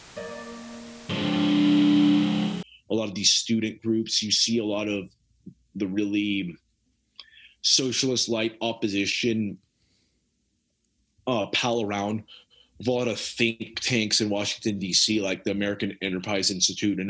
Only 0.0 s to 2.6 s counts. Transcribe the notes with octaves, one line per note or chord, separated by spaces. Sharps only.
A#3 D5 D#5
F3 G#3 C4 D4 B4